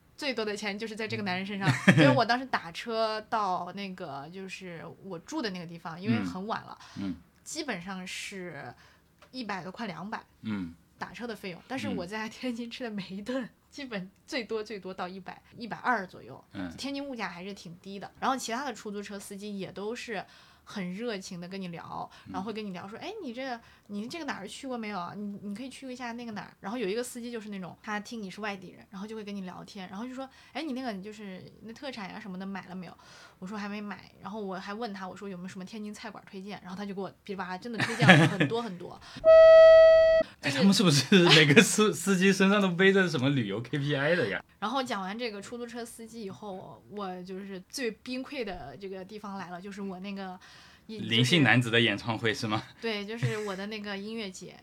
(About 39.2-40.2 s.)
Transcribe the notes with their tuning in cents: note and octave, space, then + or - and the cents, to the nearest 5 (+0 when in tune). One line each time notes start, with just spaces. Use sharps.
E5 -35